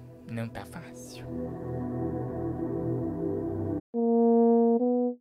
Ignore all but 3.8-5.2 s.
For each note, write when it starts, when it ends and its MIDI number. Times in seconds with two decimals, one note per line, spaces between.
3.95 4.76 58
4.80 5.08 59